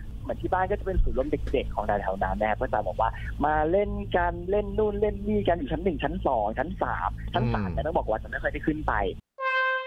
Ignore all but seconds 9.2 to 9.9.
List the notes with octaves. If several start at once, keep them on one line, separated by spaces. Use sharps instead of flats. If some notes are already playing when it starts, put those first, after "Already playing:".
C5